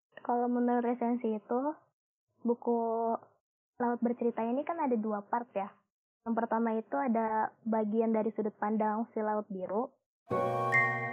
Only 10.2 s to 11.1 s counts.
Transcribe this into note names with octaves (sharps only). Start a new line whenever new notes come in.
B2 A#3 F#4 C#5 G5 C#6
A#6 C7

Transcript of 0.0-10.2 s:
kalau menurut resensi itu buku Laut Bercerita ini kan ada dua part ya. Yang pertama itu ada bagian dari sudut pandang si Laut Biru.